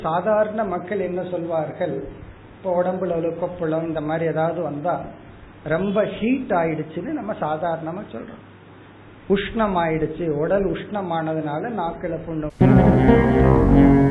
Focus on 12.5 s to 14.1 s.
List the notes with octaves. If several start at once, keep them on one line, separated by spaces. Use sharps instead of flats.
C3 F#3
G#3
C2 F#3
G#3
C3
C2 A#3
C3
C2
F#1
C#3